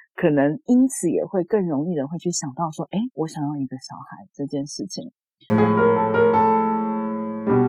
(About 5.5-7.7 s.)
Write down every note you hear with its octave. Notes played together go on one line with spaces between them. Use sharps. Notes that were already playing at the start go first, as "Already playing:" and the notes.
Already playing: A2 F3 G#3
G#4
A#4
A4
A#4
A4
B2 G3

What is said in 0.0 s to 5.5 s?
可能因此也会更容易的会去想到说，诶，我想要一个小孩这件事情。